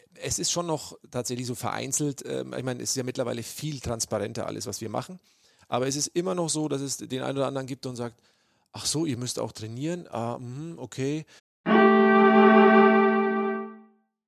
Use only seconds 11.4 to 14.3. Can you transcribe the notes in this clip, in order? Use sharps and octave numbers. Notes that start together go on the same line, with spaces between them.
A3 G4